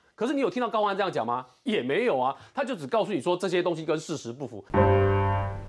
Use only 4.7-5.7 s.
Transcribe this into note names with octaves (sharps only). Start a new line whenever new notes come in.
G2 C5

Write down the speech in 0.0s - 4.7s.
可是你有听到高安这样讲吗？也没有啊，他就只告诉你说这些东西跟事实不符。